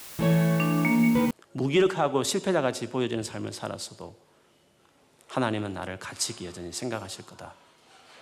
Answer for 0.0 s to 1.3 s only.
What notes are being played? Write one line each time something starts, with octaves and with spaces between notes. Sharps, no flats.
E3 A3 C#5
D4
A#3
D#3 B4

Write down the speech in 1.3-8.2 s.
무기력하고 실패자같이 보여지는 삶을 살았어도 하나님은 나를 가치 있게 여전히 생각하실 거다.